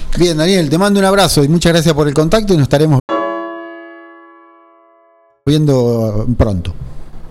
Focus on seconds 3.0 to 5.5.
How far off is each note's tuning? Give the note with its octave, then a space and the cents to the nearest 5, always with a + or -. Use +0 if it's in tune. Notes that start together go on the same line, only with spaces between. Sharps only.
E4 +30 G#4 +10 C#5 +30